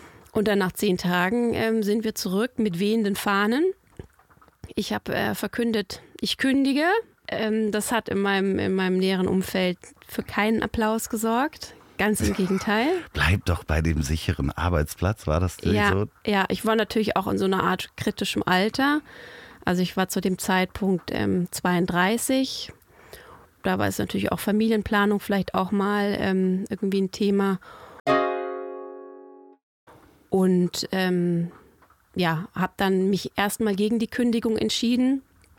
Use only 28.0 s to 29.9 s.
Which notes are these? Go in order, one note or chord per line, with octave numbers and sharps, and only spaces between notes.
C#4 F#4 G#4 C5 D#5 F5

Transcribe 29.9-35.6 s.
Und ähm, ja, habe dann mich erstmal gegen die Kündigung entschieden.